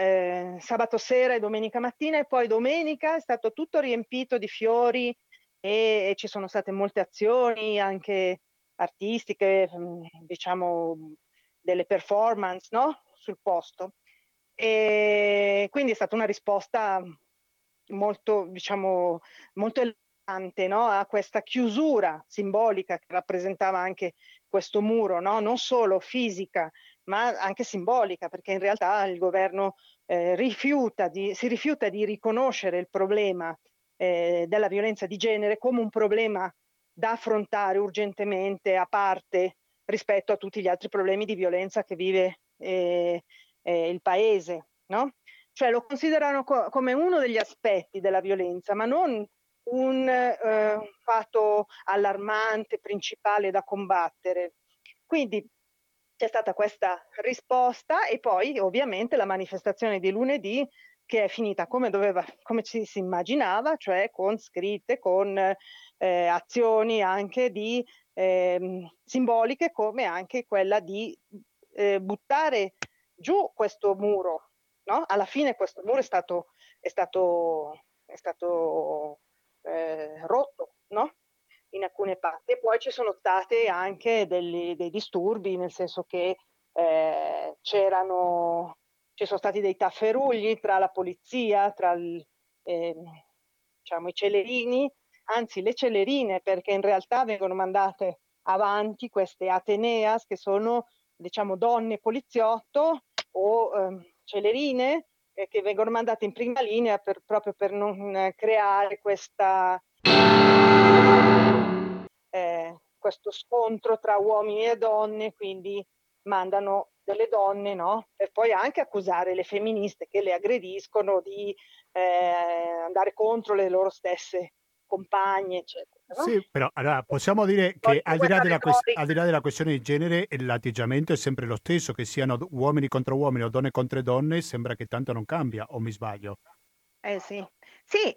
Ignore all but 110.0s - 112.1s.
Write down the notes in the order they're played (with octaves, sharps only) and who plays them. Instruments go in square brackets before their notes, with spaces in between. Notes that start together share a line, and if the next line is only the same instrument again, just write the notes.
[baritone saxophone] G2 [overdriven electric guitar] F#3 A3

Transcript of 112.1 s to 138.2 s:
eh, questo scontro tra uomini e donne, quindi mandano delle donne, no? Per poi anche accusare le femministe che le aggrediscono di eh, andare contro le loro stesse compagne, eccetera. No? Sì, però allora possiamo dire che al di, quest- al di, là della questione di genere, l'atteggiamento è sempre lo stesso, che siano uomini contro uomini o donne contro donne, sembra che tanto non cambia, o mi sbaglio? Eh sì, sì,